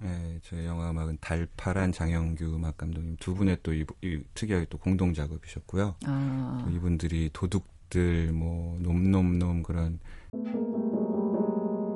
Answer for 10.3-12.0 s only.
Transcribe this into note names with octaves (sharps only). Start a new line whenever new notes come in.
A3 B3
G#3 A#3
G3 A3
F#3 G#3
G3 A3
F#3 G#3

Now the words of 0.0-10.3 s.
네, 저희 영화 음악은 달파란 장영규 음악 감독님 두 분의 또 이, 이 특이하게 또 공동 작업이셨고요. 아, 또 이분들이 도둑들 뭐 놈놈놈 그런 뭐